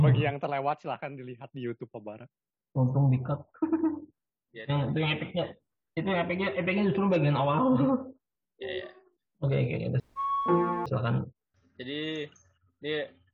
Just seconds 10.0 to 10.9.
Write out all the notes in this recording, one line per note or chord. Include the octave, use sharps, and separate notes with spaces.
C#6
F3 A#3